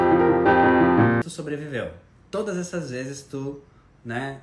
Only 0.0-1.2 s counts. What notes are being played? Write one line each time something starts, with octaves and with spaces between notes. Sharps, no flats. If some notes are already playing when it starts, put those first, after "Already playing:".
Already playing: F2 F3 G4
F3
A#4
F3
F2 G4
F2
F3
A#2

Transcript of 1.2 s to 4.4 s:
tu sobreviveu. Todas essas vezes tu, né,